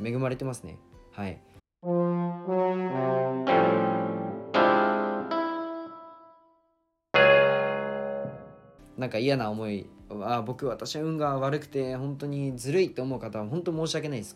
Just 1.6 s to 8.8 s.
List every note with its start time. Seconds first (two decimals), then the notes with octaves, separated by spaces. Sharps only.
1.84 F3
2.46 F#3
2.90 C3
3.47 A2 F3 G3 C4 C#4
4.54 G#3 C4 D4 E4 F4 G4
5.31 E4
7.14 C#2 F#3 F4 G#4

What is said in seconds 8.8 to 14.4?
なんか嫌な思い、あ僕、私は運が悪くて、本当にずるいって思う方は本当申し訳ないです。